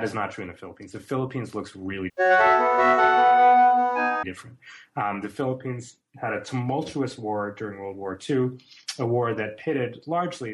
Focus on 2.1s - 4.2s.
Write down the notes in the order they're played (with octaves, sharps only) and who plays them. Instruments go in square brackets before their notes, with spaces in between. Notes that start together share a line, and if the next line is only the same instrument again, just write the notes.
[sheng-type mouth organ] F#4 C#5
F#5
A4 E5
B3
F#4 E5
A4 F#5
B3
B3
B3
B3
D#4 G#5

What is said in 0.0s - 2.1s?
is not true in the Philippines. The Philippines looks really